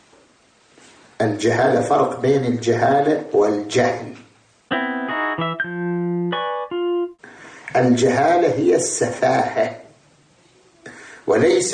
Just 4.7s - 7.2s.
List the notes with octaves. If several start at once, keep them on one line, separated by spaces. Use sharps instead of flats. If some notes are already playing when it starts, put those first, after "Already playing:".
B3 C4 E4
D#4 E4 F#4 G#4
E3 E5
F3 G6
B4 D5 G#5 C#6
F4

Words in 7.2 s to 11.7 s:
الجهالة هي السفاهة وليس